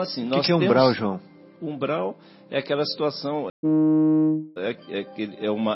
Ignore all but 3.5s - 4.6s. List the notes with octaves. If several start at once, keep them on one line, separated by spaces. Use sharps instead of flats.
D#3